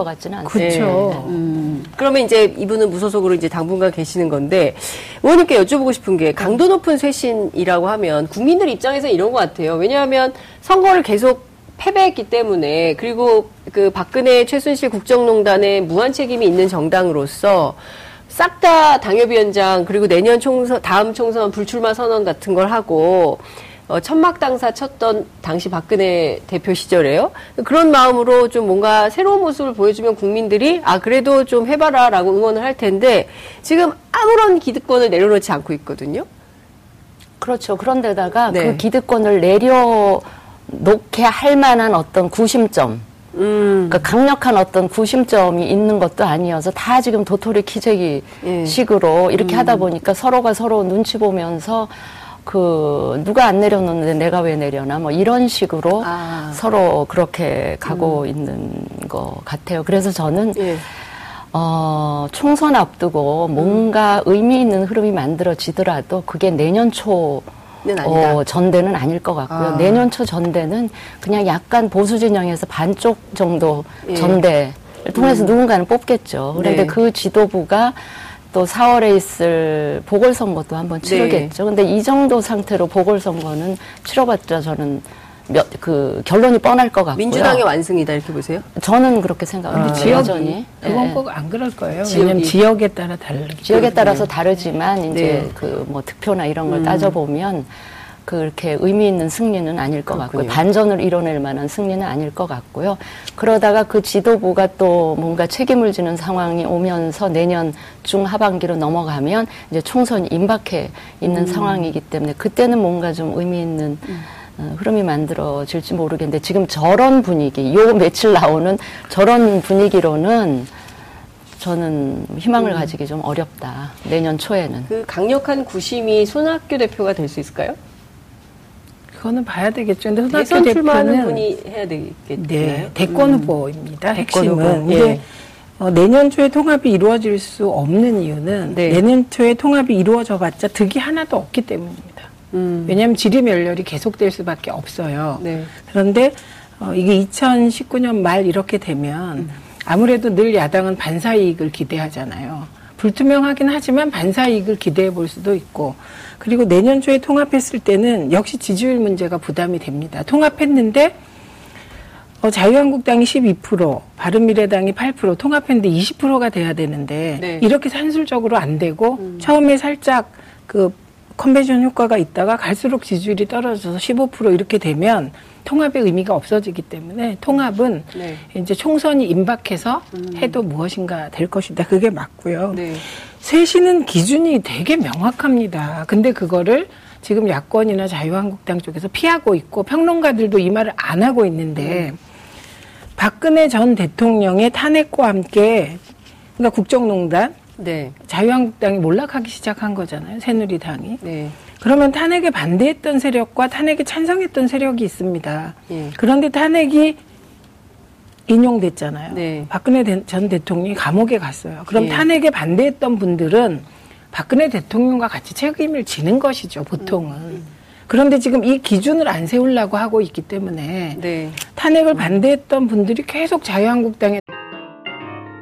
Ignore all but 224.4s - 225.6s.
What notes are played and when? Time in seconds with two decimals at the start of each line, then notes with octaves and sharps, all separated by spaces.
224.49 E3 G#4 C5 A#5
224.72 A3 D4 E4
225.06 C3 C#4 D#4 F5
225.20 G#2 C#3 F4 F#4 D5 D#5
225.46 A4 A#4